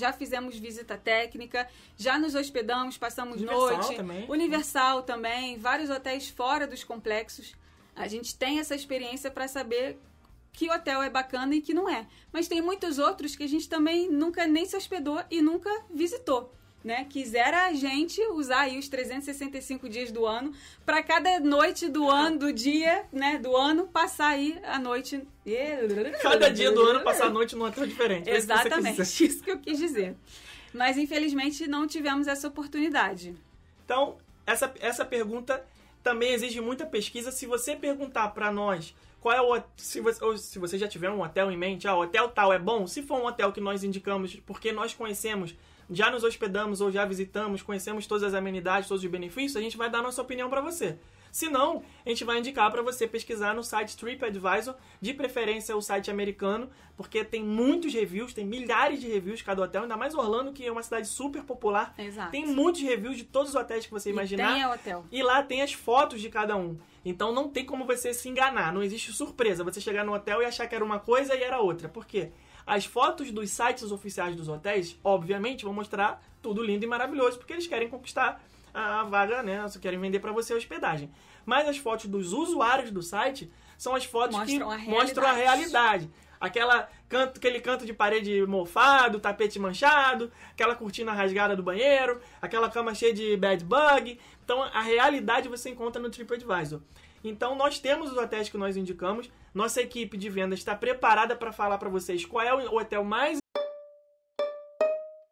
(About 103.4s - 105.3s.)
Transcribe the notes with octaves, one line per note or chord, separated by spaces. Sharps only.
D5
D5
D#5